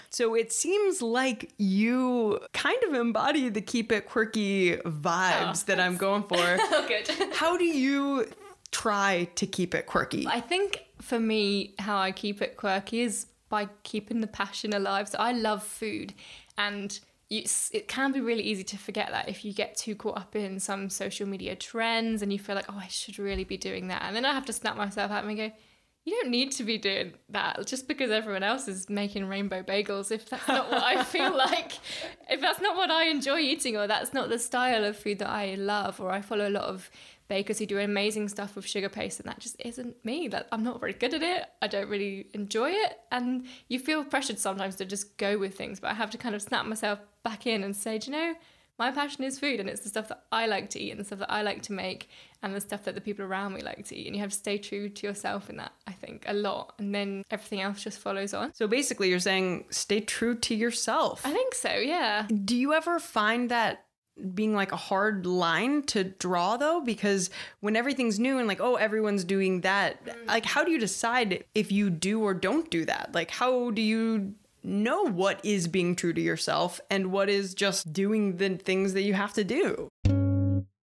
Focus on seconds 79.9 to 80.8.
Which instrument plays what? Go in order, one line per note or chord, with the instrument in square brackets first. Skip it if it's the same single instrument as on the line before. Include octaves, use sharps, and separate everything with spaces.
[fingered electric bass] G2 C#4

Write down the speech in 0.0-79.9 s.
So it seems like you kind of embody the keep it quirky vibes Oh, that I'm going for. Oh, good. How do you try to keep it quirky? I think for me, how I keep it quirky is by keeping the passion alive. So I love food, and you, it can be really easy to forget that if you get too caught up in some social media trends and you feel like, oh, I should really be doing that. And then I have to snap myself out and go, you don't need to be doing that just because everyone else is making rainbow bagels. If that's not what I feel like, if that's not what I enjoy eating, or that's not the style of food that I love, or I follow a lot of bakers who do amazing stuff with sugar paste, and that just isn't me. That I'm not very good at it. I don't really enjoy it, and you feel pressured sometimes to just go with things. But I have to kind of snap myself back in and say, do you know, my passion is food and it's the stuff that I like to eat and the stuff that I like to make and the stuff that the people around me like to eat. And you have to stay true to yourself in that, I think, a lot. And then everything else just follows on. So basically, you're saying stay true to yourself. I think so, yeah. Do you ever find that being like a hard line to draw though because when everything's new and like oh everyone's doing that like how do you decide if you do or don't do that? Like how do you know what is being true to yourself and what is just doing the things that you have to do?